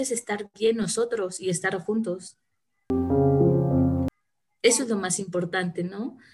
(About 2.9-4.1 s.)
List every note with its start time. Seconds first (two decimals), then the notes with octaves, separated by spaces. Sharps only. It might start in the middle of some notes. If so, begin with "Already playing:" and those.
Already playing: F2 G4
3.10 C#3
3.40 F3
3.71 F2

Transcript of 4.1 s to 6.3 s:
Eso es lo más importante, ¿no?